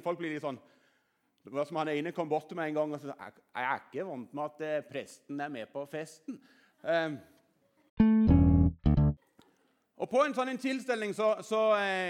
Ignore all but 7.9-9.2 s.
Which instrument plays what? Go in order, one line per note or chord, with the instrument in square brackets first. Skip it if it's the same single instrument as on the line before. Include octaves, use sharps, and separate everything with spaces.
[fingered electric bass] A3
E1 E2 G2 C#4
D2
D2 D3